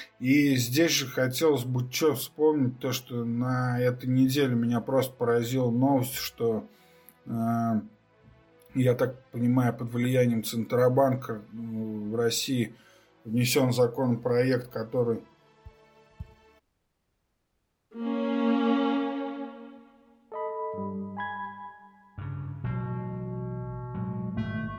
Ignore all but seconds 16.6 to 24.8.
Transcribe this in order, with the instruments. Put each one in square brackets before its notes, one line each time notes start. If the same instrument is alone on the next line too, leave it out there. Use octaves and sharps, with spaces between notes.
[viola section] A#3 C#4
[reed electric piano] A4 D#5 B5
G2 G3
G#5 B5 G#6
[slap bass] G2 C#3
[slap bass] A1 F#3 [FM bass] B2
[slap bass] A2 F#3 G#3
[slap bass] G#1 A2 [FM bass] A3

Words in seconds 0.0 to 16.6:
И здесь же хотелось бы что вспомнить, то, что на этой неделе меня просто поразила новость, что я так понимаю, под влиянием Центробанка в России внесен законопроект, который